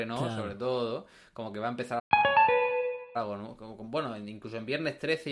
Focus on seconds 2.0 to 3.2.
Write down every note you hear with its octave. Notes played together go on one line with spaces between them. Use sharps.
G#5
C#5
A5
B4